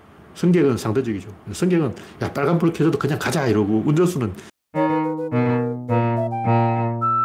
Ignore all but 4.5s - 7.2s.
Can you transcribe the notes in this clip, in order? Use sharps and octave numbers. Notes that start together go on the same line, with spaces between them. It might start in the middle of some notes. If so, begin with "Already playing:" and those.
D#3 C#5
B4
B4
B4
B2 A#4
A#2 B4
E5
G5
A#2
E6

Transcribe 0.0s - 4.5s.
성격은 상대적이죠. 성격은, 야, 빨간불 켜져도 그냥 가자, 이러고, 운전수는